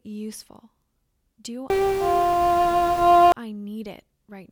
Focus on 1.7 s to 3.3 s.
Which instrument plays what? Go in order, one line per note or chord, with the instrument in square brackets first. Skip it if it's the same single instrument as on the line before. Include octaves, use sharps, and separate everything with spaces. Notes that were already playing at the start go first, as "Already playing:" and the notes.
Already playing: [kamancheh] G4
F4
F4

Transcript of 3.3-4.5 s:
I need it right